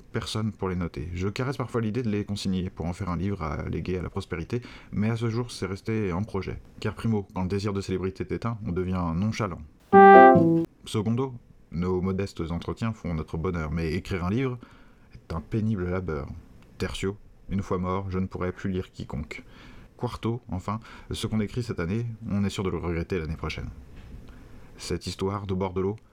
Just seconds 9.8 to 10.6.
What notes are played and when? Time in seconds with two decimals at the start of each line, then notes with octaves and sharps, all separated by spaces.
9.93 G3 G4
10.14 C4 F4 C5 E5
10.35 E3